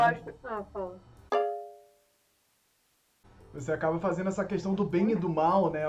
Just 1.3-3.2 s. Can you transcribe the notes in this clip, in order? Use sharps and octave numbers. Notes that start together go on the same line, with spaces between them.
G#4 D5 F5